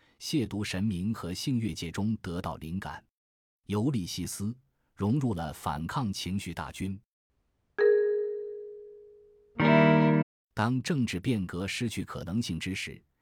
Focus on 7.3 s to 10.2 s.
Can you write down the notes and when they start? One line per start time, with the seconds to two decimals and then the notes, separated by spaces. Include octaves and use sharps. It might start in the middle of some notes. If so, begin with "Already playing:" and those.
7.79 G#4 A#4
9.60 D#3 G3 A#3 E4 A#4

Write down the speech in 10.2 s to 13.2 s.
当政治变革失去可能性之时，